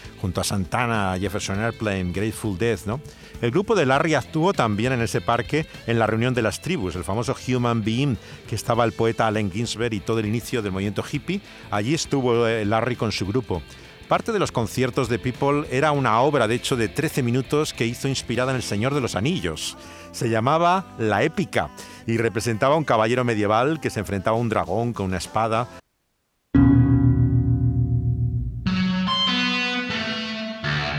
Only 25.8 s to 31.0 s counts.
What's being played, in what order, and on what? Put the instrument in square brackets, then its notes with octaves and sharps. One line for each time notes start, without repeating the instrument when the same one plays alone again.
[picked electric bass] A#1 D#2 B2 C#4
[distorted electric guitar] F#3
C6
B3
A3
D2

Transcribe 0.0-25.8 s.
junto a Santana, Jefferson Airplane, Grateful Death, ¿no? El grupo de Larry actuó también en ese parque en la reunión de las tribus, el famoso Human Being, que estaba el poeta Allen Ginsberg y todo el inicio del movimiento hippie. Allí estuvo eh, Larry con su grupo. Parte de los conciertos de People era una obra, de hecho, de 13 minutos que hizo inspirada en El Señor de los Anillos. Se llamaba La Épica y representaba a un caballero medieval que se enfrentaba a un dragón con una espada